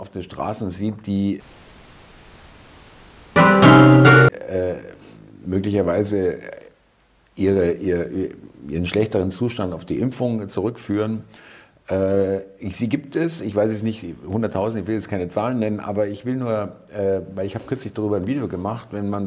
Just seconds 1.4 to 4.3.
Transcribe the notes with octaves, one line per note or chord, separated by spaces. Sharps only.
G3 C4 B4 D5
C3 C#4 D#4 F5 B5 C6
F#4 A#4 D5 F5 F#5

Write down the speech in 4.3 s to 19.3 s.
äh, möglicherweise ihre, ihr, ihren schlechteren Zustand auf die Impfung zurückführen. Äh, sie gibt es, ich weiß es nicht, 100.000, ich will jetzt keine Zahlen nennen, aber ich will nur, äh, weil ich habe kürzlich darüber ein Video gemacht, wenn man